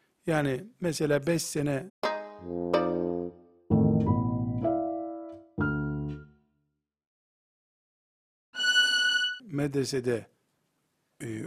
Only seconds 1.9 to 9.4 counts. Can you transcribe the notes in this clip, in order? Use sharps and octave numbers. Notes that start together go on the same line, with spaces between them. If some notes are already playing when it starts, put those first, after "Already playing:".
G#3 D#4
F2
F3 D#4 D5
A1 F2 D#3 A3
A1 B2 B5
E4 D5 E5 F5
D2 F6
F#6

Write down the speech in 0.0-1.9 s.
Yani mesela 5 sene